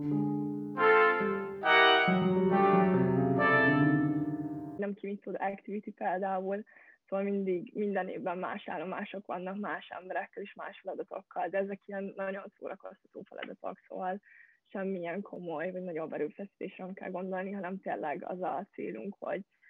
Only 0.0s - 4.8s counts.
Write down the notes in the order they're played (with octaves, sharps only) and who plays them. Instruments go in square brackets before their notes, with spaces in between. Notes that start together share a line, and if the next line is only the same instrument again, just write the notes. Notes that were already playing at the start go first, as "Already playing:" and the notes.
Already playing: [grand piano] D3
G#3
[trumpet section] C4 F4 A4
[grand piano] G3
[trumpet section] E4 G4 A#4 D#5 F#5
[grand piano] F#3
F#3
G3
[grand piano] G3 [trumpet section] A3 D4 G4
[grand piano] F#3
C3
C#3
[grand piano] C3 [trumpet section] E4 A4 D5
[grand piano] C#3
D3
D#3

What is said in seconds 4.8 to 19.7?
nem ki mit tud, activity például, szóval mindig, minden évben más állomások vannak, más emberekkel és más feladatokkal, de ezek ilyen nagyon szórakoztató feladatok, szóval semmilyen komoly, vagy nagyobb erőfeszítésre nem kell gondolni, hanem tényleg az a célunk, hogy